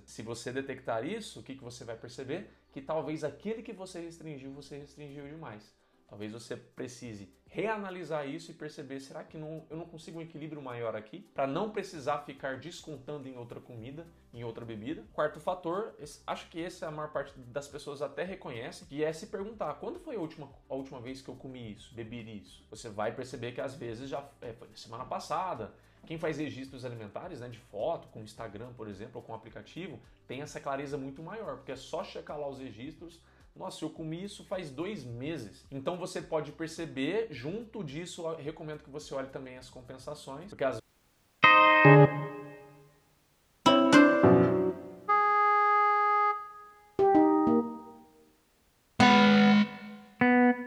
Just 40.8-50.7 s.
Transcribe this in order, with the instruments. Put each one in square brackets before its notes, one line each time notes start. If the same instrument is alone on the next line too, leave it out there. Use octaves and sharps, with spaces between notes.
[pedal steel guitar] D#4 C5 D#5
[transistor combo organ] D3 G#4
[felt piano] C4 C#5 [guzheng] E4
[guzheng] D4 C5
[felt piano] F#2 B2 F3
F#3
[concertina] G#4
[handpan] G4
D#4
A#3
[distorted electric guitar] G#3 B5 [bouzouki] B3
[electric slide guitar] B3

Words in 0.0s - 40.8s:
Se você detectar isso, o que, que você vai perceber? Que talvez aquele que você restringiu, você restringiu demais. Talvez você precise reanalisar isso e perceber, será que não, eu não consigo um equilíbrio maior aqui para não precisar ficar descontando em outra comida, em outra bebida? Quarto fator, acho que esse a maior parte das pessoas até reconhece, que é se perguntar, quando foi a última, a última vez que eu comi isso, bebi isso? Você vai perceber que às vezes já é, foi na semana passada. Quem faz registros alimentares, né, de foto, com Instagram, por exemplo, ou com aplicativo, tem essa clareza muito maior, porque é só checar lá os registros nossa, eu comi isso faz dois meses. Então você pode perceber, junto disso, recomendo que você olhe também as compensações, porque às